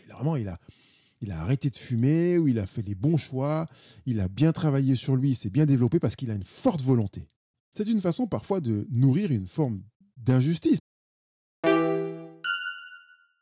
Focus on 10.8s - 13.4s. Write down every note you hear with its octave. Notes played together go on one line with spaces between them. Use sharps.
E3 G4
F6 F#6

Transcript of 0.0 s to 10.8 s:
vraiment, il a, il a arrêté de fumer, ou il a fait les bons choix, il a bien travaillé sur lui, il s'est bien développé parce qu'il a une forte volonté. C'est une façon parfois de nourrir une forme d'injustice,